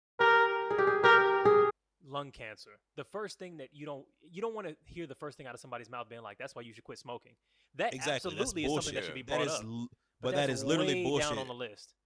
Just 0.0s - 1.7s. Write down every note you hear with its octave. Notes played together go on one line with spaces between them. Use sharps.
G4 A#4
G#4
G4
G#4
G4 A#4
G#4